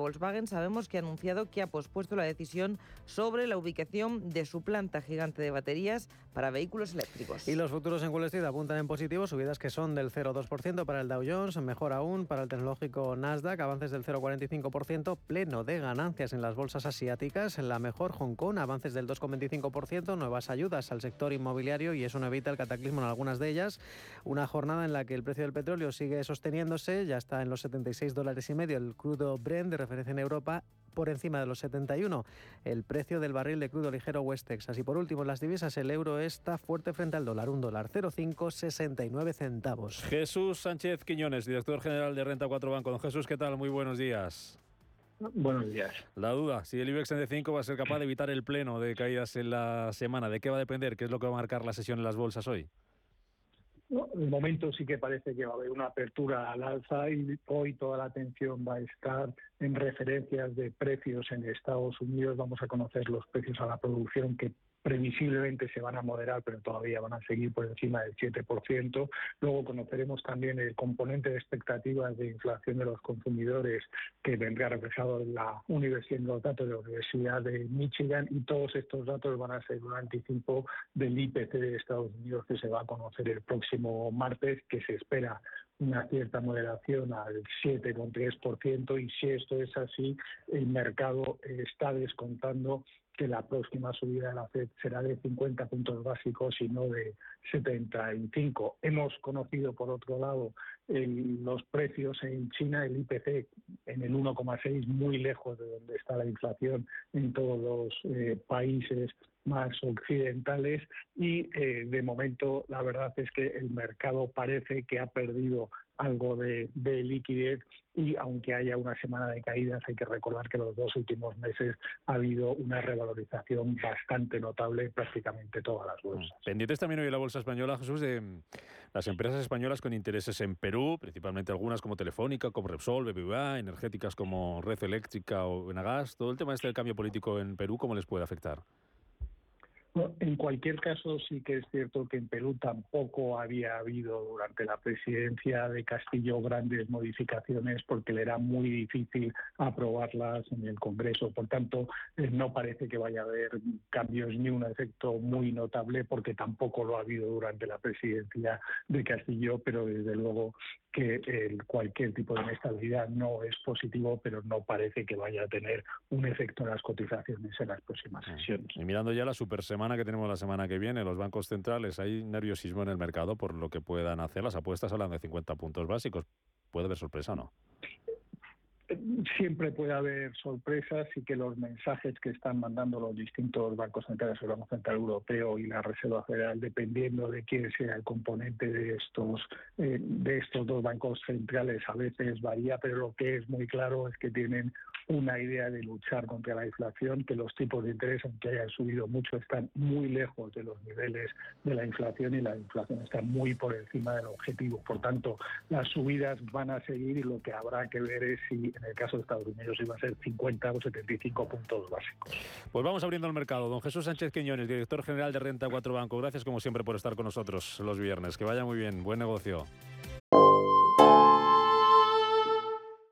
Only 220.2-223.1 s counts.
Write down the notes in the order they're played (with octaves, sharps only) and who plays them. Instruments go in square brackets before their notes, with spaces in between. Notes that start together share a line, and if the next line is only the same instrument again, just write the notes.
[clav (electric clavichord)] G1 [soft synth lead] C6
[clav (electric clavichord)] D2 [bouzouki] A#2 G#5 [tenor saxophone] A4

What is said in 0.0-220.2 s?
Volkswagen. Sabemos que ha anunciado que ha pospuesto la decisión sobre la ubicación de su planta gigante de baterías para vehículos eléctricos. Y los futuros en Wall Street apuntan en positivo, subidas que son del 0,2% para el Dow Jones, mejor aún para el tecnológico Nasdaq, avances del 0,45%, pleno de ganancias en las bolsas asiáticas, la mejor Hong Kong, avances del 2,25%, nuevas ayudas al sector inmobiliario y eso no evita el cataclismo en algunas de ellas. Una jornada en la que el precio del petróleo sigue sosteniéndose, ya está en los 76 dólares y medio el crudo Brent de referencia en Europa por encima de los 71 el precio del barril de crudo ligero West Texas. Y por último, en las divisas, el euro está fuerte frente al dólar, un dólar 0,569 centavos. Jesús Sánchez Quiñones, director general de Renta 4 Banco. Don Jesús, ¿qué tal? Muy buenos días. Buenos días. La duda, si el IBEX 35 va a ser capaz de evitar el pleno de caídas en la semana, ¿de qué va a depender? ¿Qué es lo que va a marcar la sesión en las bolsas hoy? En el momento sí que parece que va a haber una apertura al alza y hoy toda la atención va a estar en referencias de precios en Estados Unidos. Vamos a conocer los precios a la producción que previsiblemente se van a moderar, pero todavía van a seguir por encima del 7%. Luego conoceremos también el componente de expectativas de inflación de los consumidores que vendrá reflejado en la universidad, los datos de la Universidad de Michigan y todos estos datos van a ser un anticipo del IPC de Estados Unidos que se va a conocer el próximo martes, que se espera una cierta moderación al 7,3% y si esto es así, el mercado está descontando que la próxima subida de la FED será de 50 puntos básicos y no de 75. Hemos conocido, por otro lado, los precios en China, el IPC en el 1,6, muy lejos de donde está la inflación en todos los eh, países más occidentales y eh, de momento la verdad es que el mercado parece que ha perdido algo de, liquidez y aunque haya una semana de caídas hay que recordar que los dos últimos meses ha habido una revalorización bastante notable en prácticamente todas las bolsas. Pendientes también hoy la bolsa española, Jesús, de mm, las empresas españolas con intereses en Perú, principalmente algunas como Telefónica, como Repsol, BBVA, energéticas como Red Eléctrica o Benagas. Todo el tema este del cambio político en Perú, ¿cómo les puede afectar? En cualquier caso, sí que es cierto que en Perú tampoco había habido durante la presidencia de Castillo grandes modificaciones porque le era muy difícil aprobarlas en el Congreso. Por tanto, eh, no parece que vaya a haber cambios ni un efecto muy notable porque tampoco lo ha habido durante la presidencia de Castillo, pero desde luego que cualquier tipo de inestabilidad no es positivo, pero no parece que vaya a tener un efecto en las cotizaciones en las próximas ah. sesiones. Y mirando ya la super semana que tenemos la semana que viene, los bancos centrales, hay nerviosismo en el mercado por lo que puedan hacer. Las apuestas hablan de 50 puntos básicos. ¿Puede haber sorpresa no? Siempre puede haber sorpresas y que los mensajes que están mandando los distintos bancos centrales, el Banco Central Europeo y la Reserva Federal, dependiendo de quién sea el componente de estos eh, de estos dos bancos centrales, a veces varía, pero lo que es muy claro es que tienen una idea de luchar contra la inflación, que los tipos de interés, aunque hayan subido mucho, están muy lejos de los niveles de la inflación y la inflación está muy por encima del objetivo. Por tanto, las subidas van a seguir y lo que habrá que ver es si en el caso de Estados Unidos iba a ser 50 o 75 puntos básicos. Pues vamos abriendo el mercado. Don Jesús Sánchez Quiñones, director general de Renta 4 Banco. Gracias como siempre por estar con nosotros los viernes. Que vaya muy bien. Buen negocio.